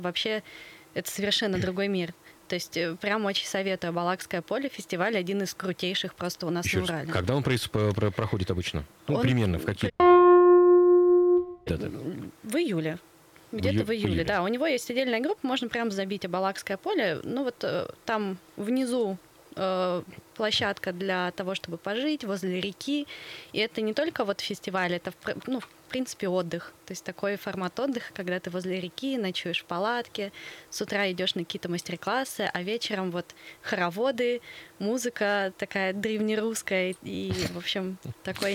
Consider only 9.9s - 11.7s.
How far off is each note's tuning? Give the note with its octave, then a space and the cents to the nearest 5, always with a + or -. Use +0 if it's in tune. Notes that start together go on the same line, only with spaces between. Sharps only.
F4 +30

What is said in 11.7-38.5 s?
при- даты? В июле. Где-то ию- в в июле, июле. да. У него есть отдельная группа, можно прям забить Абалакское поле. Ну вот э, там внизу э, площадка для того, чтобы пожить возле реки. И это не только вот фестиваль, это ну, в принципе отдых. То есть такой формат отдыха, когда ты возле реки, ночуешь в палатке, с утра идешь на какие-то мастер-классы, а вечером вот хороводы, музыка такая древнерусская и, в общем, такой